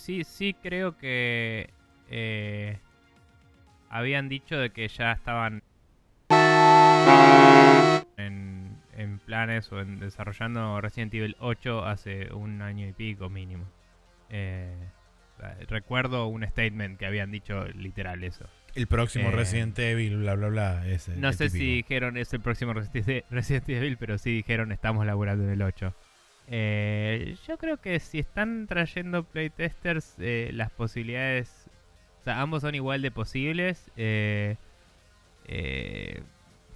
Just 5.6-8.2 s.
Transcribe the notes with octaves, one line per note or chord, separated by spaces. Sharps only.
D#3 F#4 E5 A5
C#3 F4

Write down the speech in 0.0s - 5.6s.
sí sí creo que eh, habían dicho de que ya estaban